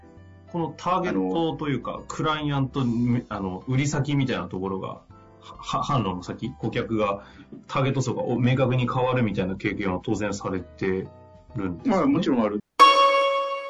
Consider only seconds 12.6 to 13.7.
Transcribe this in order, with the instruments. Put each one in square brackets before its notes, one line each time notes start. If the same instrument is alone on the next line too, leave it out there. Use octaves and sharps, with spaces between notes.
[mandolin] C#5 C#6